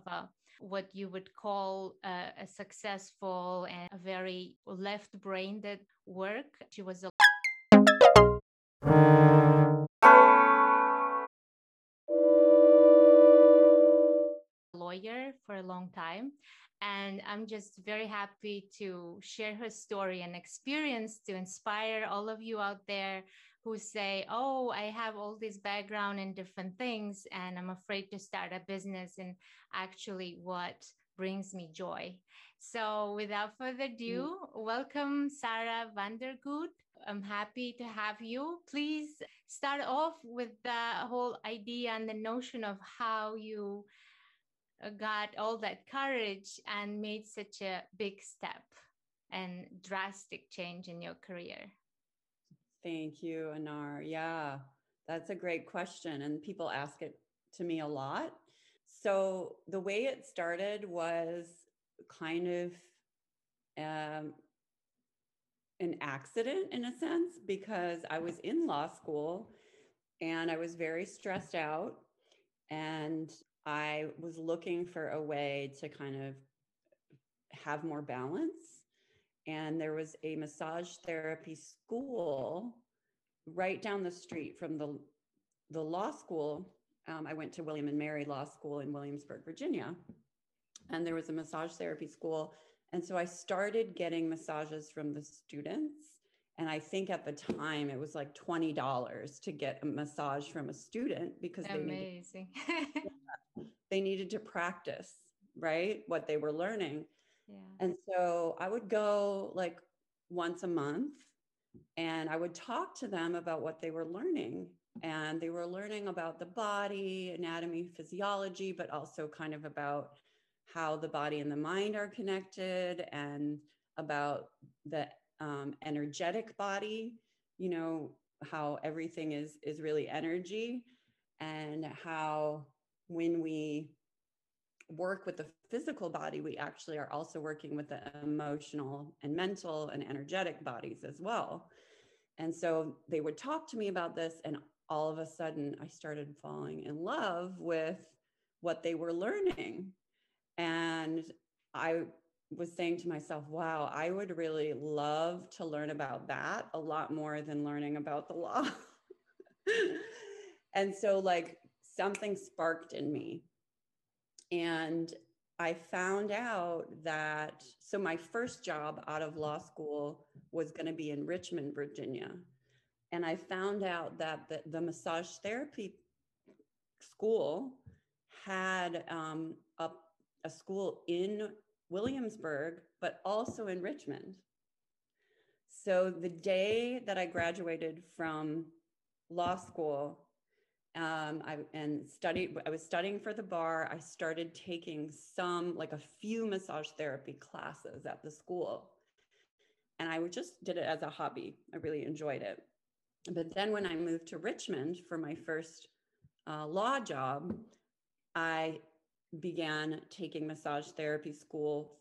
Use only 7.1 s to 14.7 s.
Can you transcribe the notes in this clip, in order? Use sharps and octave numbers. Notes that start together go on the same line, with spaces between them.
G#5 B5 G6 G#6
C7
G#3 C4
D#5 E6 G#6 A6
B4 C#5 D#5 F5
B1 G#4 D#5 C6 F6
D3 D#3
A3 B3 C#4 B4
D#4 E4 B4 D5